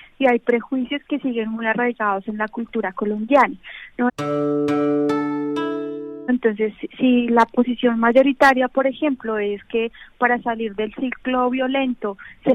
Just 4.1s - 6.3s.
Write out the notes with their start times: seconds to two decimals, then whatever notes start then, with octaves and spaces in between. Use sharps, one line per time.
4.18 D3
4.68 D3
5.09 A4
5.56 E4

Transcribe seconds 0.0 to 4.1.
y hay prejuicios que siguen muy arraigados en la cultura colombiana, ¿no?